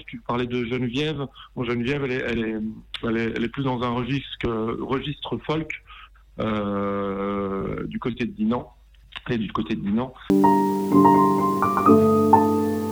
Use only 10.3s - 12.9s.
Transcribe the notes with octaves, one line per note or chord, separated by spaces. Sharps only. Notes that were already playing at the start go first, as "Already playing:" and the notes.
Already playing: D3 G3 D4
A#5
D3 G3 D4 C6
A#5
C6
C6
D6
D6
G2 D3 A3 D4 D#6
A5